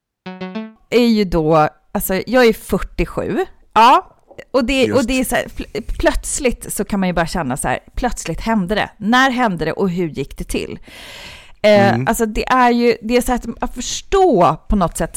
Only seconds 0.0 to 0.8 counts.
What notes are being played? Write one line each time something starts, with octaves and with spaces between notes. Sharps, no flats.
F#3
F#3
A3